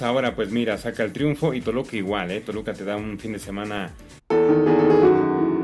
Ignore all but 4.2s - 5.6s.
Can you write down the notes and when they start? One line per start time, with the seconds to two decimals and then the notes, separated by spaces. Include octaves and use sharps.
4.30 E2 A4
4.49 D#3
4.66 E2 G#4
4.79 A4
4.84 D#3
4.90 G#4
5.02 F#2 F#4
5.21 F#2
5.38 E3